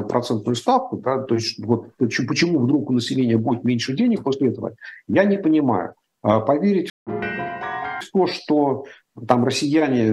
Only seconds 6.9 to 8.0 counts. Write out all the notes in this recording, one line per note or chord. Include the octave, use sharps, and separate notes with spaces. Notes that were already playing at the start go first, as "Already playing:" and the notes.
A2 F3 G3 F4 G#4
F#6 G6 A#6 C7 D7 E7
C3 C4 F4 F5 B5
F#5 A#5 C6 D6 G#6 A#6
F#5 G5 C6 F6 G6 C7